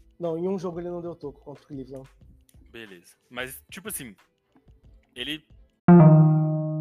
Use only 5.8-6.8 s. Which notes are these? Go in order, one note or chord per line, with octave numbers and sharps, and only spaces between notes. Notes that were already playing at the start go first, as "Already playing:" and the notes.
F3
D#3